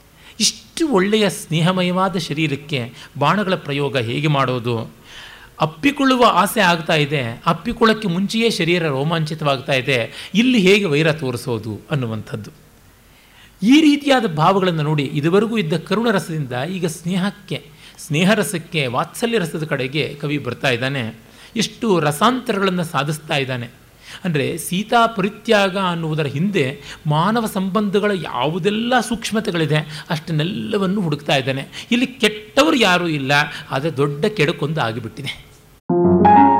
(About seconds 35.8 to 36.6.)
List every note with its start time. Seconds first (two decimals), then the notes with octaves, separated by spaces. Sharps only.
35.89 F3
36.04 F#2
36.20 G#3 G#5
36.36 C#4 A#5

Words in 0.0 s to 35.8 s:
ಇಷ್ಟು ಒಳ್ಳೆಯ ಸ್ನೇಹಮಯವಾದ ಶರೀರಕ್ಕೆ ಬಾಣಗಳ ಪ್ರಯೋಗ ಹೇಗೆ ಮಾಡೋದು? ಅಪ್ಪಿಕೊಳ್ಳುವ ಆಸೆ ಆಗ್ತಾ ಇದೆ ಅಪ್ಪಿಕೊಳ್ಳೋಕ್ಕೆ ಮುಂಚೆಯೇ ಶರೀರ ರೋಮಾಂಚಿತವಾಗ್ತಾ ಇದೆ, ಇಲ್ಲಿ ಹೇಗೆ ವೈರ ತೋರಿಸೋದು ಅನ್ನುವಂಥದ್ದು. ಈ ರೀತಿಯಾದ ಭಾವಗಳನ್ನು ನೋಡಿ ಇದುವರೆಗೂ ಇದ್ದ ಕರುಣರಸದಿಂದ ಈಗ ಸ್ನೇಹಕ್ಕೆ, ಸ್ನೇಹರಸಕ್ಕೆ, ವಾತ್ಸಲ್ಯ ರಸದ ಕಡೆಗೆ ಕವಿ ಬರ್ತಾ ಇದ್ದಾನೆ. ಎಷ್ಟು ರಸಾಂತರಗಳನ್ನು ಸಾಧಿಸ್ತಾ ಇದ್ದಾನೆ. ಅಂದರೆ ಸೀತಾ ಪರಿತ್ಯಾಗ ಅನ್ನುವುದರ ಹಿಂದೆ ಮಾನವ ಸಂಬಂಧಗಳ ಯಾವುದೆಲ್ಲ ಸೂಕ್ಷ್ಮತೆಗಳಿದೆ ಅಷ್ಟನ್ನೆಲ್ಲವನ್ನು ಹುಡುಕ್ತಾ ಇದ್ದಾನೆ. ಇಲ್ಲಿ ಕೆಟ್ಟವರು ಯಾರೂ ಇಲ್ಲ, ಆದರೆ ದೊಡ್ಡ ಕೆಡಕೊಂದು ಆಗಿಬಿಟ್ಟಿದೆ.